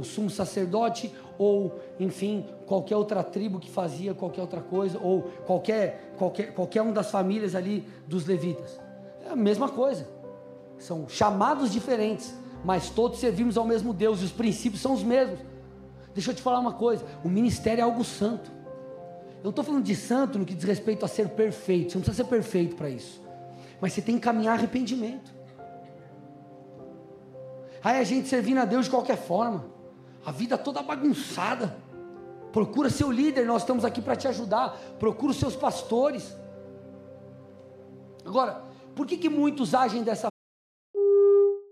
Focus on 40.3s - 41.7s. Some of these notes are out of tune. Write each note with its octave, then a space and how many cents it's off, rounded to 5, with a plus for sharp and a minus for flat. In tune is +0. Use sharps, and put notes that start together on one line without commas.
G4 +40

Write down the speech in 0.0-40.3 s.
sumo sacerdote, ou enfim, qualquer outra tribo que fazia qualquer outra coisa, ou qualquer, qualquer, qualquer um das famílias ali dos levitas. É a mesma coisa. São chamados diferentes, mas todos servimos ao mesmo Deus e os princípios são os mesmos. Deixa eu te falar uma coisa: o ministério é algo santo. Eu não estou falando de santo no que diz respeito a ser perfeito, você não precisa ser perfeito para isso, mas você tem que caminhar arrependimento. Aí a gente servindo a Deus de qualquer forma, a vida toda bagunçada. Procura seu líder, nós estamos aqui para te ajudar. Procura os seus pastores. Agora, por que, que muitos agem dessa